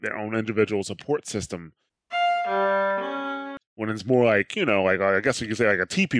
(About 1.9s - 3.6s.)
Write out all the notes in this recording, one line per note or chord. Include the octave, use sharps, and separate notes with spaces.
F5
G3
C#4